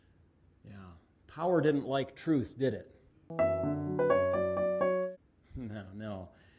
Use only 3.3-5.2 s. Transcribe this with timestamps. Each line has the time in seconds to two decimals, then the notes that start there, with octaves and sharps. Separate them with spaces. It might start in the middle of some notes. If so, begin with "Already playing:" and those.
Already playing: E3
3.39 F#2 E5
3.63 D3
3.87 F#3
3.99 B4
4.10 F#2 C#5
4.33 F#3 D5
4.57 F#3 D5
4.80 F#3 C#5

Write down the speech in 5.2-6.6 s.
No, no.